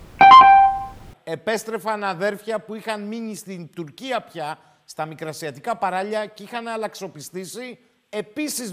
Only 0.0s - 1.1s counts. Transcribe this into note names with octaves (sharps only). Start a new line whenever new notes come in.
G5
C6
G5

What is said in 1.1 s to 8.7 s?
Επέστρεφαν αδέρφια που είχαν μείνει στην Τουρκία πια, στα μικρασιατικά παράλια και είχαν αλλαξοπιστήσει επίσης